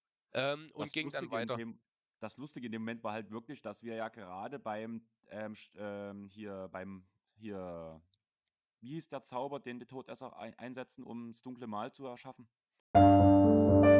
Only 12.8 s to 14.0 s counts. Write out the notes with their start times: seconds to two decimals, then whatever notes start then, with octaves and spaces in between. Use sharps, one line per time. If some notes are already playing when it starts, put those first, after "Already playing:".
12.95 G2 F5
13.20 G2
13.44 A3
13.68 G2
13.83 D5